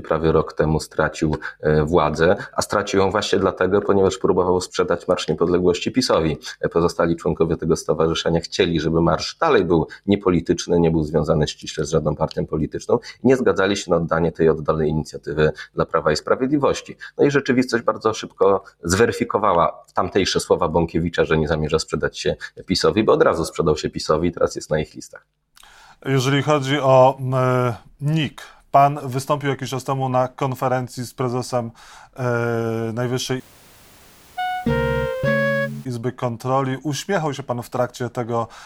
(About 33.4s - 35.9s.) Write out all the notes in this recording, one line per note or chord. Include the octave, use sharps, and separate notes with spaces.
F#5
C2 D3 A#3 A#4 C5
C#3 A3 C#5